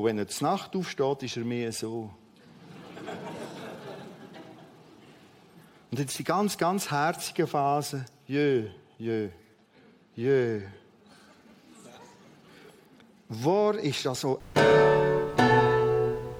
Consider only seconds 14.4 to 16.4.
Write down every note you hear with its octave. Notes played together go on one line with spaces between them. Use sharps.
D3 F#3 A3
B2 B3 A4